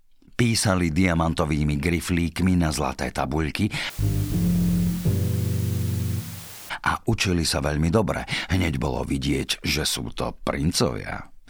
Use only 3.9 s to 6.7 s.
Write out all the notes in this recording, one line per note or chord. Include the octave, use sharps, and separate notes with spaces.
G#1 G2
F1 G#2 F3
F#2 A#2 E3 G3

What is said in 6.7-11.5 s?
a učili sa veľmi dobre. Hneď bolo vidieť, že sú to princovia.